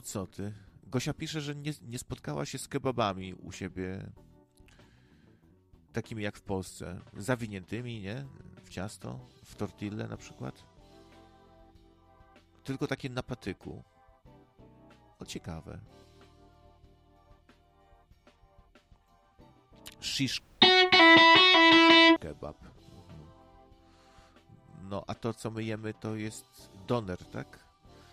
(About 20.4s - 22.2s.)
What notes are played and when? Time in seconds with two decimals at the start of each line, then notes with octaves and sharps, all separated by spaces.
20.63 F#4
20.94 F#4
20.99 E4
21.18 E4
21.36 F#4
21.54 E4
21.72 E4
21.90 E4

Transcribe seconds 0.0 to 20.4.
co ty? Gosia pisze, że nie, nie spotkała się z kebabami u siebie takimi jak w Polsce, zawiniętymi, nie? W ciasto, w tortille na przykład. Tylko takie na patyku. O, ciekawe. Shish